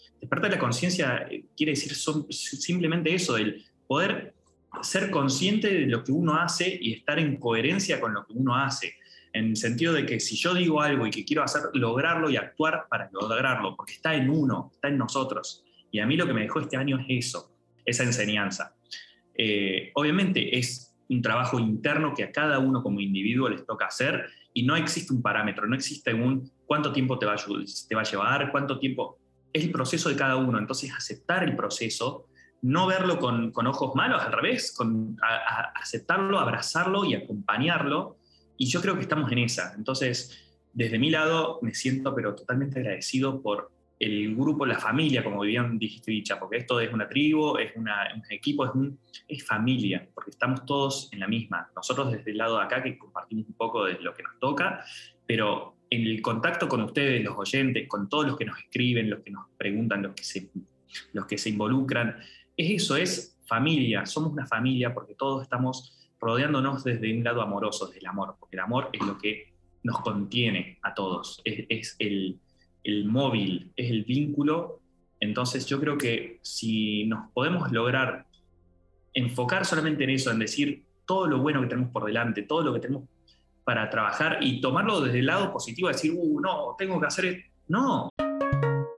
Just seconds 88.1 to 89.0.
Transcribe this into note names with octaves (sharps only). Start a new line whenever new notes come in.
C#4 D#5
C#5
C#3
A#4